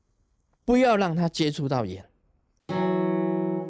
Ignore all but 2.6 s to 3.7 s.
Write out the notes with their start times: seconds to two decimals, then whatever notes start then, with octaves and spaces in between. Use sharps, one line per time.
2.69 E3 F#3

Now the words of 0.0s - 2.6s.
不要让他接触到盐。